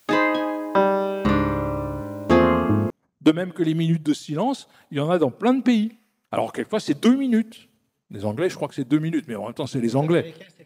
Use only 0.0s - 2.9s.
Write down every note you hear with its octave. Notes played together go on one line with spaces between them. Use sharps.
D#4 G#4 C5 A5 B5
G#5
G3
C#2 G#2 D4
E2 F3 A3 A#3 C4 G#4
G#2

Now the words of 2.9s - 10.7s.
De même que les minutes de silence, il y en a dans plein de pays. Alors, quelquefois, c'est deux minutes. Les Anglais, je crois que c'est deux minutes, mais en même temps, c'est les Anglais.